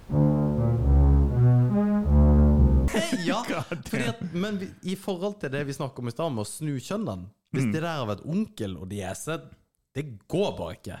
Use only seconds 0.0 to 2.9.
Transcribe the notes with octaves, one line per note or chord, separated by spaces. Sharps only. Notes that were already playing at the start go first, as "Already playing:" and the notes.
D2
A#2
C#2
B2
G#3
D2
C2